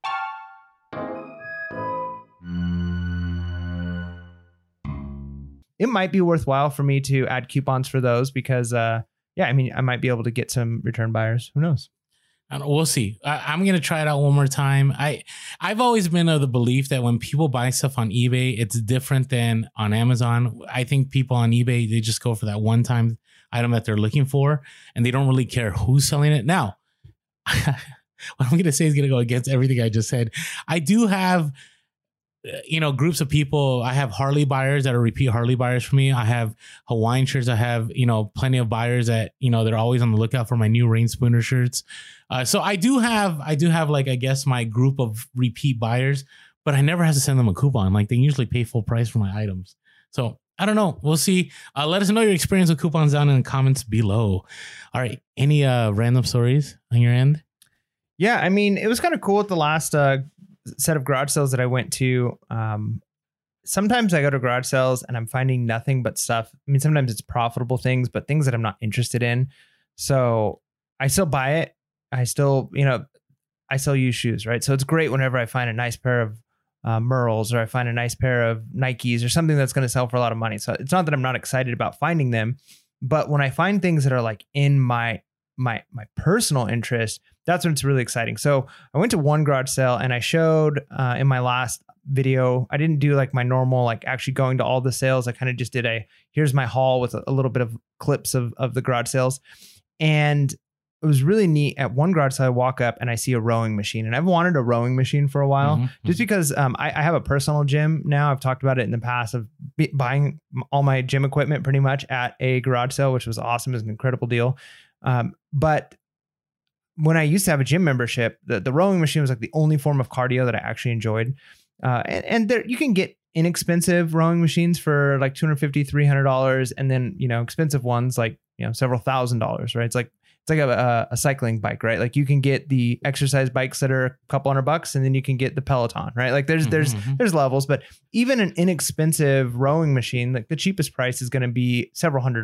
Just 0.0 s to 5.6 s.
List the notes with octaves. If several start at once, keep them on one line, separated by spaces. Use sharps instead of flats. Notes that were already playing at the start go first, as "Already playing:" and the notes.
G5 A5 C#6 F6
D#3 G#3 A#3 C4 E4 G#4
E5 D#6
D#6 G#6
A1 C5 B5
F2 F#6
C#2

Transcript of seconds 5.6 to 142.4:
it might be worthwhile for me to add coupons for those because uh yeah, I mean I might be able to get some return buyers. Who knows? And we'll see. I, I'm gonna try it out one more time. I I've always been of the belief that when people buy stuff on eBay, it's different than on Amazon. I think people on eBay they just go for that one time item that they're looking for, and they don't really care who's selling it. Now, what I'm gonna say is gonna go against everything I just said. I do have. uh, You know, groups of people. I have Harley buyers that are repeat Harley buyers for me. I have Hawaiian shirts. I have, you know, plenty of buyers that, you know, they're always on the lookout for my new Reyn Spooner shirts. Uh, so I do have, I do have like, I guess my group of repeat buyers, but I never have to send them a coupon. Like they usually pay full price for my items. So I don't know. We'll see. Uh, let us know your experience with coupons down in the comments below. All right. Any uh, random stories on your end? Yeah, I mean, it was kind of cool at the last uh, set of garage sales that I went to. Um, sometimes I go to garage sales and I'm finding nothing but stuff. I mean, sometimes it's profitable things, but things that I'm not interested in. So I still buy it. I still, you know, I still use shoes, right? So it's great whenever I find a nice pair of uh, Merrells or I find a nice pair of Nikes or something that's going to sell for a lot of money. So it's not that I'm not excited about finding them, but when I find things that are like in my my my personal interest, that's when it's really exciting. So I went to one garage sale and I showed uh, in my last video. I didn't do like my normal like actually going to all the sales. I kind of just did a here's my haul with a, a little bit of clips of of the garage sales, and it was really neat. At one garage sale, I walk up and I see a rowing machine, and I've wanted a rowing machine for a while Mhm. just because um, I, I have a personal gym now. I've talked about it in the past of b- buying all my gym equipment pretty much at a garage sale, which was awesome. It was an incredible deal. Um, but when I used to have a gym membership, the, the rowing machine was like the only form of cardio that I actually enjoyed. Uh, and, and there you can get inexpensive rowing machines for like 250 $300 and then you know expensive ones like you know several thousand dollars right it's like it's like a, a cycling bike right? Like you can get the exercise bikes that are a couple hundred bucks and then you can get the peloton right? Like there's there's Mhm. there's levels but even an inexpensive rowing machine like the cheapest price is going to be several hundred